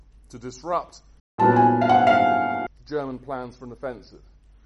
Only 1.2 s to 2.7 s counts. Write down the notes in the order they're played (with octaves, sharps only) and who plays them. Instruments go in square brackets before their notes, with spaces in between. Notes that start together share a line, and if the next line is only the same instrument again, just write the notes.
[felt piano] A#2 F#3 B3 A5
G#5
F5
F#5
F5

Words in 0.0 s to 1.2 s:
to disrupt